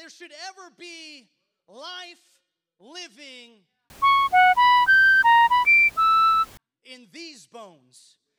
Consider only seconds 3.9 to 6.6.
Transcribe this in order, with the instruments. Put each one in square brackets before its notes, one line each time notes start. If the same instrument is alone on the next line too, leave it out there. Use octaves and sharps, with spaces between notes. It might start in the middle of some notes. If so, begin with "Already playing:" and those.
[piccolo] C#6
F#5
B5
G6
A#5
B5
D7
E6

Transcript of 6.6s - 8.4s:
in these bones.